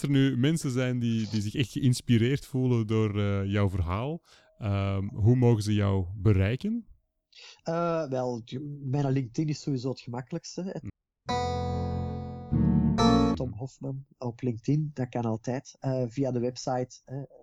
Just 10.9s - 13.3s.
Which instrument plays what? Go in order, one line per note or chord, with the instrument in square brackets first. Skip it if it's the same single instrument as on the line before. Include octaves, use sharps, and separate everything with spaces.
[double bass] F1 F2 [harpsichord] B3
[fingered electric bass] D2 A#2 D#3 [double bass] F#3 A3
[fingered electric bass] B1 [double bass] F3 C#4 [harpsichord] A#3 A4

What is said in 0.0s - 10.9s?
er nu mensen zijn die, die zich echt geïnspireerd voelen door uh, jouw verhaal, um, hoe mogen ze jou bereiken? Wel, mijn LinkedIn is sowieso het gemakkelijkste. Hè.